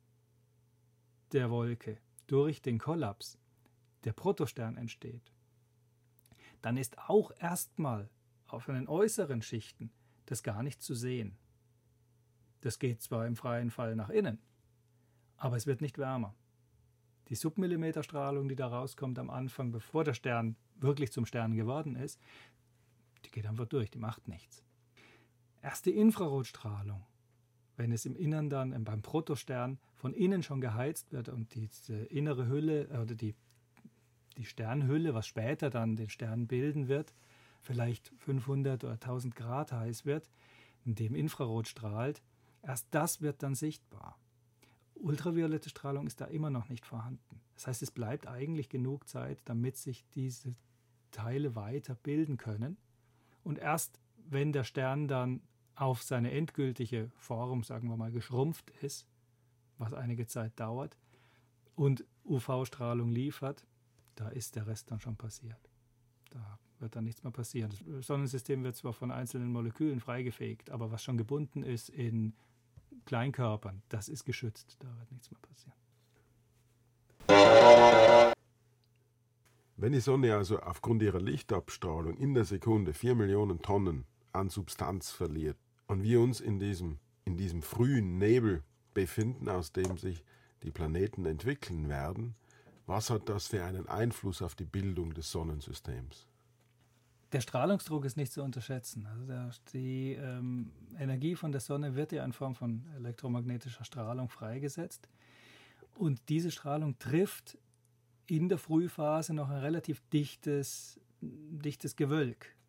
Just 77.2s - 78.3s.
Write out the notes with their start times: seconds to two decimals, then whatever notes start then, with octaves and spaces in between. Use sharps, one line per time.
77.29 G2
77.45 A2
77.61 A#2
77.77 A#2
77.92 A2
78.08 A#2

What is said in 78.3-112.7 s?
Wenn die Sonne also aufgrund ihrer Lichtabstrahlung in der Sekunde 4 Millionen Tonnen an Substanz verliert und wir uns in diesem, in diesem frühen Nebel befinden, aus dem sich die Planeten entwickeln werden, was hat das für einen Einfluss auf die Bildung des Sonnensystems? Der Strahlungsdruck ist nicht zu unterschätzen. Also die ähm, Energie von der Sonne wird ja in Form von elektromagnetischer Strahlung freigesetzt. Und diese Strahlung trifft in der Frühphase noch ein relativ dichtes, dichtes Gewölk.